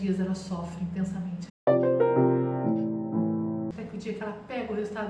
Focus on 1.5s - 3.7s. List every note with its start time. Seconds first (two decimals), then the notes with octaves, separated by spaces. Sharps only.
1.67 C3 D5
1.70 F3
1.83 C5
2.00 A#4
2.16 C3 F3
2.64 A2 E3
3.12 A2 E3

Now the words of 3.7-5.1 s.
até que o dia que ela pega o resultado